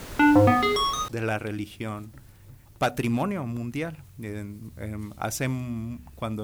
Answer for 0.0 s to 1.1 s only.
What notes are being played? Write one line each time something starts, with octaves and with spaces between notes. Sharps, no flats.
D4
G#2
B3
G#4
C#6
D#6